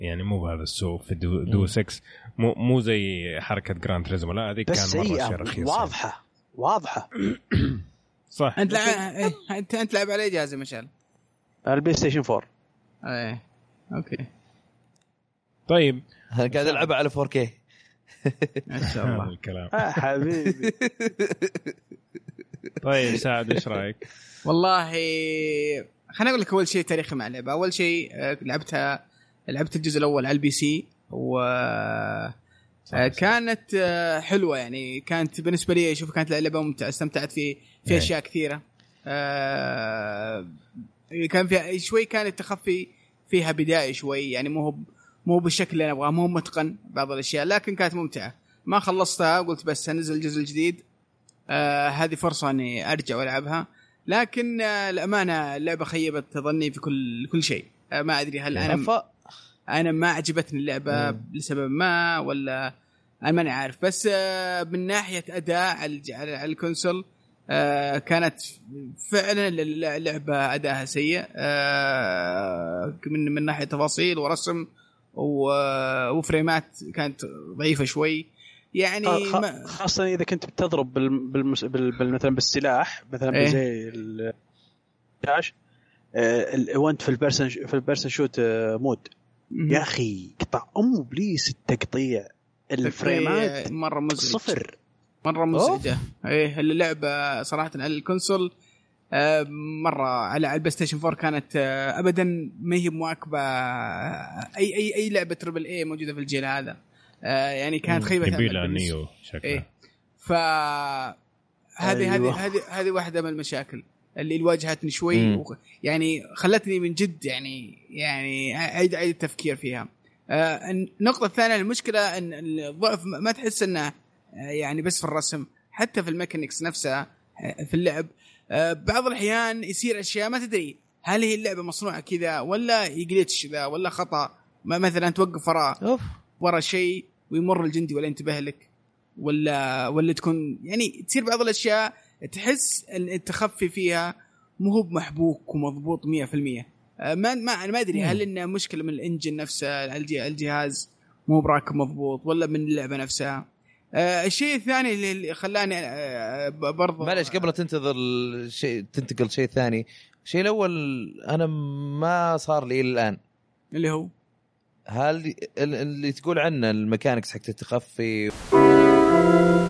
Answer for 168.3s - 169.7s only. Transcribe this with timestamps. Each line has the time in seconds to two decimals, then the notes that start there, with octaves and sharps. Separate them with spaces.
168.52 C#3 G#3 B3 E4 G4 B5
169.09 F3 B4 F5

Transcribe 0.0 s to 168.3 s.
يعني مو بهذا السوء في دو, دو 6 مو مو زي حركة Gran Turismo لا هذيك كان مرة شيء رخيص واضحة. واضحة. صح. أنت لع... إيه، انت أنت لعب على أي جهاز يا مشعل؟ ال PlayStation 4 إيه. okay. طيب. أنا قاعد العبها على 4K ما شاء الله. الكلام. آه حبيبي. طيب سعد إيش رأيك؟ والله خليني أقول لك أول شيء تاريخي مع اللعبه أول شيء آه، لعبتها لعبت الجزء الأول على ال PC و كانت آه، حلوة يعني. كانت بالنسبة لي أشوف كانت لعبة ممتعة استمتعت في في إيه. أشياء كثيرة. آه، كان فيها شوي كان التخفي فيها بدائي شوي يعني مو هو مو بالشكل اللي أنا أبغاه مو متقن بعض الأشياء لكن كانت ممتعة. ما خلصتها قلت بس انزل الجزء الجديد. آه هذه فرصة إني أرجع وألعبها. لكن آه الامانه اللعبة خيبت ظني في كل كل شيء. آه ما أدري هل أنا أف- أنا ما عجبتني اللعبة مم. لسبب ما ولا أنا ماني عارف. بس آه، من ناحية أداء على ال console آه، كانت فعلا اللعبه أداءها سيء. آه، من من ناحية تفاصيل ورسم وفريمات كانت ضعيفة شوي. يعني خاصة إذا كنت بتضرب بال... بالمس... بال... مثلا بالسلاح مثلا إيه. زي ال dash آه، وانت في ال person في ال person shoot آه، mode. يا أخي قطع ام ابليس التقطيع الفريمات مرة مزعج. صفر مرة مزعجة. إيه اللعبة صراحة على ال console آه، مرة على ال PlayStation 4 كانت ابدا ما هي مواكبة اي اي أي لعبة triple A موجودة في الجيل هذا. يعني كانت خيبة بالنسبة- نيو شكله إيه. ف هذه أيوة. هذه هذه هذه واحدة من المشاكل اللي واجهتني شوي. وخ- يعني خلتني من جد يعني يعني أعيد أعيد التفكير فيها. آه النقطة الثانية المشكلة إن الضعف ما تحس إنه آه، يعني بس في الرسم حتى في ال mechanics نفسها آه، في اللعب. آه بعض الأحيان يصير أشياء ما تدري هل هي اللعبة مصنوعة كذا ولا ي glitch ذا ولا خطأ ما مثلا توقف وراء أوف. ورا شيء ويمر الجندي ولا ينتبه لك ولا ولا تكون يعني تصير بعض الأشياء تحس التخفي فيها مو هو محبوك ومضبوط 100% آه، ما ما أنا ما أدري هل إنه مشكلة من الإنجن نفسه الج- الجهاز مو براكب مضبوط ولا من اللعبة نفسها. آه، الشيء الثاني اللي- خلاني آه، ب- برضو معلش قبل تنتظر شيء تنتقل شيء ثاني الشيء الأول أنا ما صار لي الآن. اللي هو؟ هل ال- اللي تقول عنه الميكانكس حق التخفي